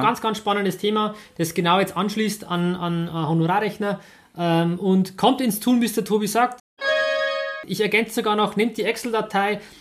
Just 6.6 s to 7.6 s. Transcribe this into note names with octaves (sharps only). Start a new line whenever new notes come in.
C#5 D#5 G#6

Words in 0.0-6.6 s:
ganz, ganz spannendes Thema, das genau jetzt anschließt an, an äh, Honorarrechner. Ähm, und kommt ins Tun, wie es der Tobi sagt.